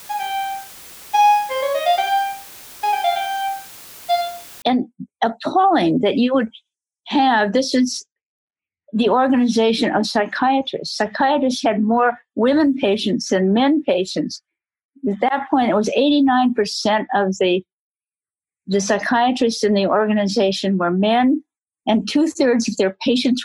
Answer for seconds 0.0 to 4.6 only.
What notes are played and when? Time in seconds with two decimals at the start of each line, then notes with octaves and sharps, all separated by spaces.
0.10 G#5
0.19 G5
1.14 G#5
1.50 C5
1.62 C#5
1.74 D#5
1.86 F5
1.98 G5
2.83 G#5
2.93 G5
3.04 F5
3.16 G5
4.09 F5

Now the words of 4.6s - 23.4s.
and appalling that you would have this is the organization of psychiatrists. Psychiatrists had more women patients than men patients. At that point, it was 89% of the the psychiatrists in the organization were men, and two thirds of their patients